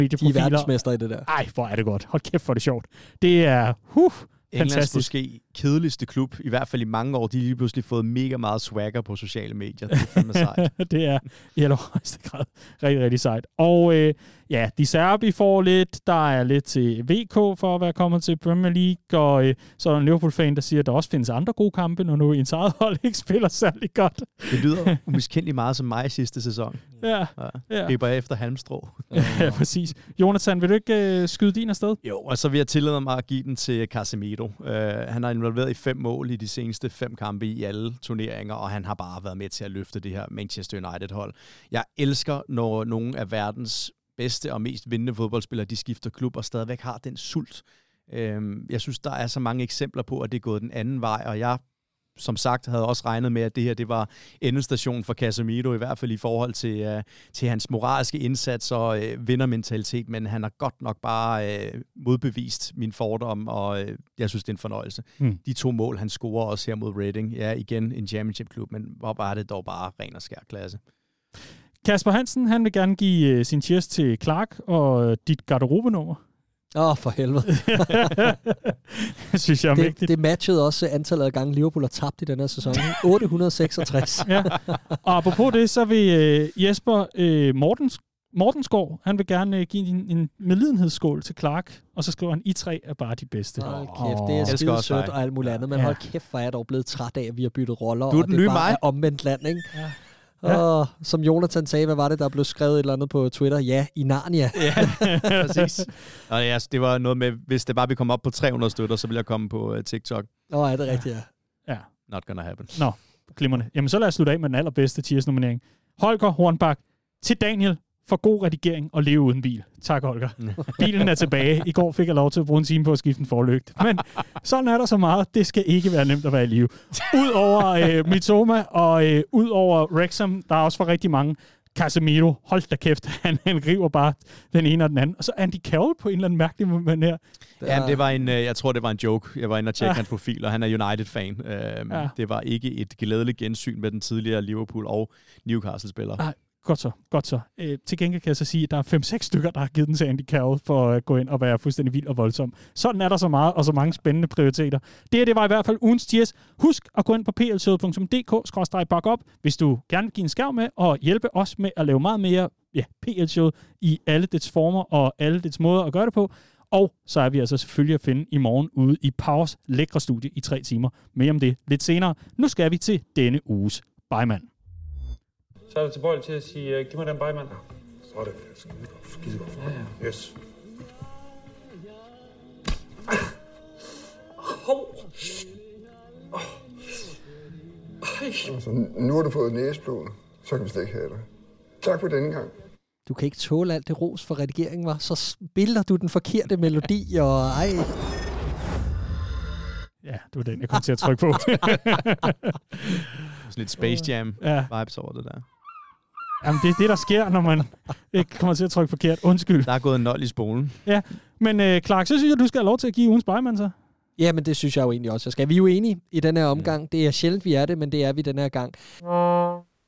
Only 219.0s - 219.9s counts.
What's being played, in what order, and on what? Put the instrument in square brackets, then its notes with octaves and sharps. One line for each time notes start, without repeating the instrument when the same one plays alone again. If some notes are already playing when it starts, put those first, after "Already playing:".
[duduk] F3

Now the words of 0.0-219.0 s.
medieprofiler. verdensmester i det der. Ej, hvor er det godt. Hold kæft, er det sjovt. Det er, huh, Englands fantastisk. måske kedeligste klub, i hvert fald i mange år, de har lige pludselig fået mega meget swagger på sociale medier. Det er fandme sejt. det er i allerhøjeste grad rigtig, rigtig sejt. Og øh, ja, de Serbi får lidt, der er lidt til VK for at være kommet til Premier League, og øh, så er der en Liverpool-fan, der siger, at der også findes andre gode kampe, når nu ens eget hold ikke spiller særlig godt. Det lyder umiskendeligt meget som mig sidste sæson. Ja, Ja. ja. Griber jeg efter halmstrå. ja præcis. Jonathan, vil du ikke øh, skyde din afsted? Jo, og så vil jeg tillade mig at give den til Casemiro. Uh, han har involveret i fem mål i de seneste fem kampe i alle turneringer, og han har bare været med til at løfte det her Manchester United-hold. Jeg elsker, når nogle af verdens bedste og mest vindende fodboldspillere, de skifter klub og stadigvæk har den sult. Uh, jeg synes, der er så mange eksempler på, at det er gået den anden vej, og jeg som sagt havde også regnet med, at det her det var endestationen for Casemiro, i hvert fald i forhold til, uh, til hans moralske indsats og uh, vindermentalitet, men han har godt nok bare uh, modbevist min fordom, og uh, jeg synes, det er en fornøjelse. Hmm. De to mål, han scorer også her mod Reading, ja, igen en championship-klub, men hvor var det dog bare ren og skær klasse. Kasper Hansen, han vil gerne give øh, sin cheers til Clark og øh, dit garderobenummer. Åh, oh, for helvede. Det synes jeg er Det, det matchede også antallet af gange, Liverpool har tabt i den her sæson. 866. Ja. Og apropos det, så vil øh, Jesper øh, Mortens, Mortensgaard, han vil gerne øh, give en, en medlidenhedsskål til Clark, og så skriver han, I tre er bare de bedste. Hold kæft, det er elsker skide sødt og alt muligt andet, men Ja. hold kæft, hvor er jeg dog blevet træt af, at vi har byttet roller, Du er og den det nye bare mig. er omvendt land, ikke? Ja. Og som Jonathan sagde, hvad var det, der blev skrevet et eller andet på Twitter? Ja, i Narnia. Ja, præcis. Og ja, det var noget med, hvis det bare vi kom op på 300 støtter, så ville jeg komme på uh, TikTok. Åh, oh, er det rigtigt, ja. Ja. Not gonna happen. Nå, glimrende. Jamen, så lad os slutte af med den allerbedste tiers-nominering. Holger Hornbak til Daniel for god redigering og leve uden bil. Tak, Holger. Bilen er tilbage. I går fik jeg lov til at bruge en time på at skifte en forlygt. Men sådan er der så meget. Det skal ikke være nemt at være i live. Udover øh, Mitoma og øh, udover Wrexham, der er også for rigtig mange Casemiro, hold da kæft, han, han griber bare den ene og den anden. Og så Andy Carroll på en eller anden mærkelig manér. Ja, det var en, øh, jeg tror, det var en joke. Jeg var inde og tjekke Ja. hans profil, og han er United-fan. Øhm, Ja. Det var ikke et glædeligt gensyn med den tidligere Liverpool- og Newcastle-spiller. Nej, godt så, godt så. Øh, til gengæld kan jeg så sige, at der er 5-6 stykker, der har givet den til Andy Carroll for at øh, gå ind og være fuldstændig vild og voldsom. Sådan er der så meget, og så mange spændende prioriteter. Det her, det var i hvert fald ugens tiers. Husk at gå ind på plshowet.dk, op, hvis du gerne vil give en skærm med og hjælpe os med at lave meget mere ja, PL-show i alle dets former og alle dets måder at gøre det på. Og så er vi altså selvfølgelig at finde i morgen ude i Powers lækre studie i tre timer. Mere om det lidt senere. Nu skal vi til denne uges Bejmand. Så er du tilbøjelig til at sige, uh, giv mig den bejmand. Så er det skide godt. Skide godt. Ja, ja. Yes. Hov! Altså, nu har du fået næsblod, så kan vi slet ikke have det. Tak for denne gang. Du kan ikke tåle alt det ros for redigeringen, var. Så spiller du den forkerte melodi, og ej. Ja, det var den, jeg kom til at trykke på. Sådan lidt Space Jam ja. vibes over det der. Jamen, det er det, der sker, når man ikke kommer til at trykke forkert. Undskyld. Der er gået en nold i spolen. Ja, men øh, Clark, så synes jeg, du skal have lov til at give ugens Bejmand så. Ja, men det synes jeg jo egentlig også, skal. Vi jo enige i den her omgang. Det er sjældent, vi er det, men det er vi den her gang.